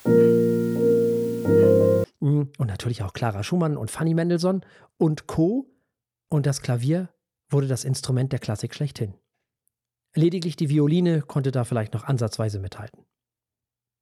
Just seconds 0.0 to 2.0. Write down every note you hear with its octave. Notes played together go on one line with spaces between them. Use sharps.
A#2 F3 A#4
A#4
G#2 F3 A#4
C5
C5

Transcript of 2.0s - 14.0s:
Und natürlich auch Clara Schumann und Fanny Mendelssohn und Co. Und das Klavier wurde das Instrument der Klassik schlechthin. Lediglich die Violine konnte da vielleicht noch ansatzweise mithalten.